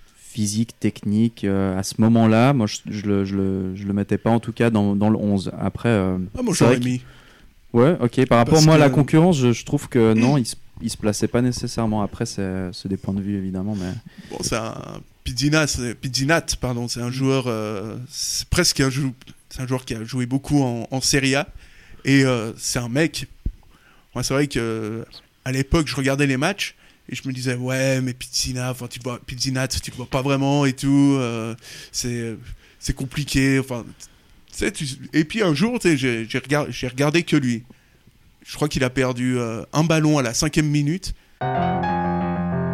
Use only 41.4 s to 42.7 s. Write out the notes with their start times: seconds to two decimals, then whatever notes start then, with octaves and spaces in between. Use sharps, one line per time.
41.41 C3 F#5
41.55 F2 F5
41.62 F#5
41.73 F2
41.83 G#5
41.88 F2
42.04 F2
42.21 F2
42.36 F2
42.52 C3